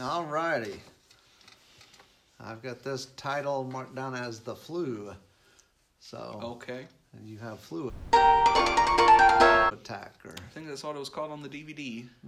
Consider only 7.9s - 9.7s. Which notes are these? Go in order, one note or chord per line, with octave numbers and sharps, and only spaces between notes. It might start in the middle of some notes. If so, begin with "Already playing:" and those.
G4 A#4 C#5 A#5
D6
F4 A#4 D5 C#6
D6
A#5
C#6
F4 A#4 D5 C#6
A5
G5
F5
F4 A#4 C#5 E5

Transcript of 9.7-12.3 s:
Attack. Or... I think that's what it was called on the DVD.